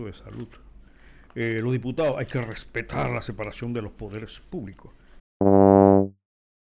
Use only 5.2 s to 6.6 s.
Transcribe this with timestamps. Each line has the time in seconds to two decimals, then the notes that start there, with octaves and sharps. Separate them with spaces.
5.41 G2